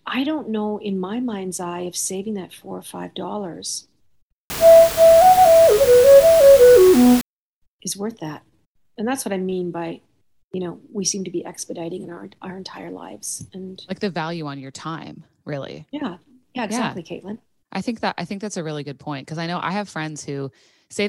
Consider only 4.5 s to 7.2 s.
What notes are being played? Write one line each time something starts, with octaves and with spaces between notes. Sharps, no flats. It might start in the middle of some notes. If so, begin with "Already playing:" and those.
E5
E5
F#5
F#5
E5
G#4
C#5
B4
C#5
E5
C#5
B4
F#4
B3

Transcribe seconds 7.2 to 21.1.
is worth that. And that's what I mean by, you know, we seem to be expediting in our our entire lives and like the value on your time, really. Yeah. Yeah, exactly, yeah. Caitlin. I think that I think that's a really good point because I know I have friends who say